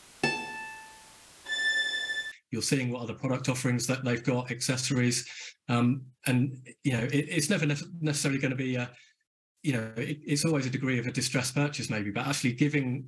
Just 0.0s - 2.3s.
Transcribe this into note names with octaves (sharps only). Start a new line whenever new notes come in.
A5
A6